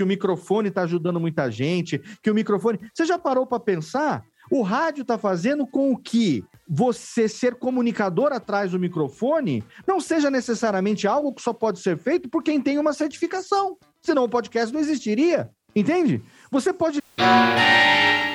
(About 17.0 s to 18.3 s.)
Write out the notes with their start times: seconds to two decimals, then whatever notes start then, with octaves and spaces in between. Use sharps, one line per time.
17.19 A#2 F#3 A#3 F#5 B5
17.57 D4 G#4 A#4 G5 A#5 A6